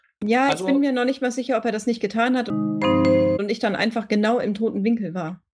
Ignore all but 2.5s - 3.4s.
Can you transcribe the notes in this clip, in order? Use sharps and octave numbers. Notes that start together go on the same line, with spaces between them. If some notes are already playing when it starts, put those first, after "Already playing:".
Already playing: C3 D#3 G#3 D#4
G2 F3 C4 D#4 C5
C5